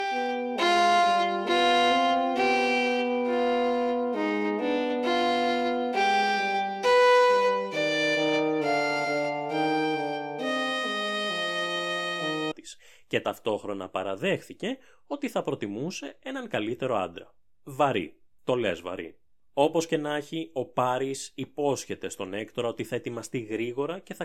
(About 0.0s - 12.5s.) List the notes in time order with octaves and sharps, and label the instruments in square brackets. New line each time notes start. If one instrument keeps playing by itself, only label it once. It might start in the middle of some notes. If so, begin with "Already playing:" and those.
Already playing: [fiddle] G4
[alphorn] B3
[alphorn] G#3 [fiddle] F4
[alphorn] G3
[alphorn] B3 [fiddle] F4
[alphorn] C4
[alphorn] B3 [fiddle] G4
[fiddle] F4
[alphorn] G#3 [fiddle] D#4
[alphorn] B3 [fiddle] D4
[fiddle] F4
[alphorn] G#3 [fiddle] G4
[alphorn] G3
[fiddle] B4
[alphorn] G3
[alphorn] D#3 [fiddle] D5
[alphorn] D#3
[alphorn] D3 [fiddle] F5
[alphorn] D3
[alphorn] D#3 [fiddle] G5
[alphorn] D3
[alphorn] C4 [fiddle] D#5
[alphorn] G#3
F3
D#3